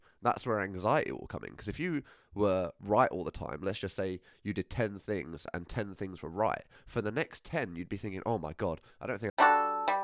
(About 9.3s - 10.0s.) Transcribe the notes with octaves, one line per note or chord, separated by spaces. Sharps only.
G3 D4 F#4 A4
G3